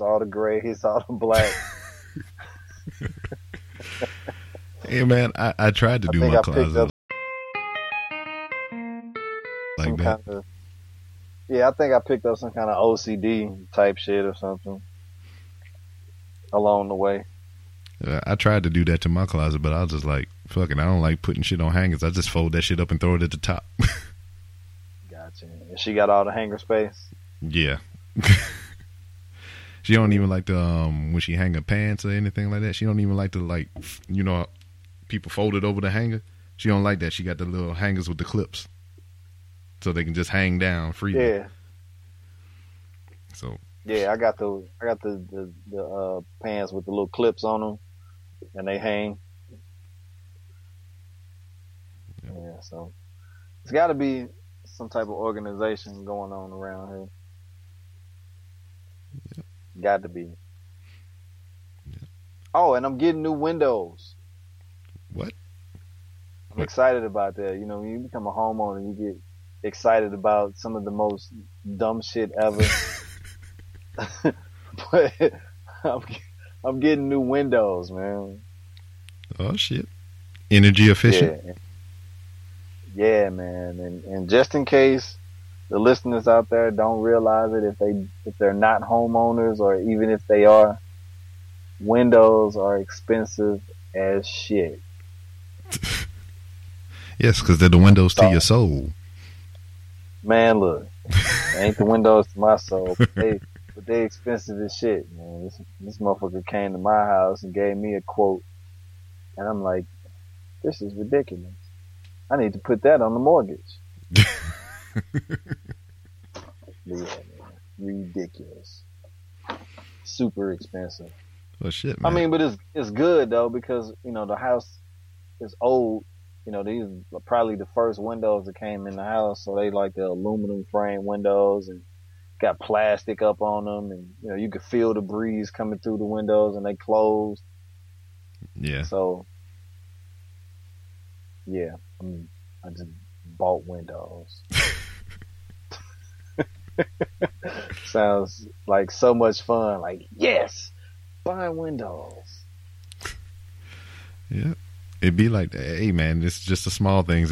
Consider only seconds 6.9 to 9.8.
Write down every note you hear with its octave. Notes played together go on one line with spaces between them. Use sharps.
C5
G#4
D#5
G#5
D#4
D#4
C5
A#3
A4
B4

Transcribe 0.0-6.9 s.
all the grays, all the black. Hey man, I, I tried to I do my I closet